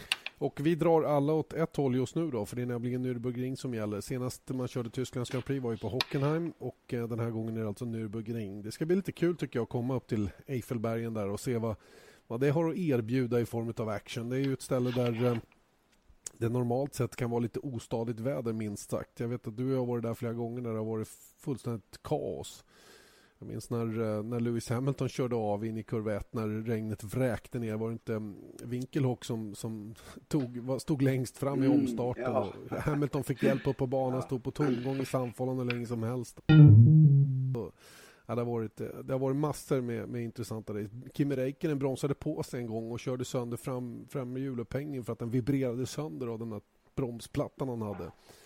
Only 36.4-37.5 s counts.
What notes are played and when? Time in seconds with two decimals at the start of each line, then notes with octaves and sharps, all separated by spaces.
36.49 D#3
36.59 D3
36.68 G#2
36.77 A#2
36.86 D#3
37.04 C#3
37.23 C3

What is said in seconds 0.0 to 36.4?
Och vi drar alla åt ett håll just nu då, för det är nämligen Nürburgring som gäller. Senast man körde Tysklands Grand Prix var ju på Hockenheim och eh, den här gången är det alltså Nürburgring. Det ska bli lite kul tycker jag att komma upp till Eiffelbergen där och se vad, vad det har att erbjuda i form av action. Det är ju ett ställe där eh, det normalt sett kan vara lite ostadigt väder minst sagt. Jag vet att du har varit där flera gånger när det har varit fullständigt kaos. Jag minns när, eh, när Lewis Hamilton körde av in i kurva 1 när regnet vräkte ner. Var det inte mm, Winkelhock som, som tog, stod längst fram i mm, omstarten? Ja. Hamilton fick hjälp upp på banan, stod på tomgång i Sandfållan hur länge som helst.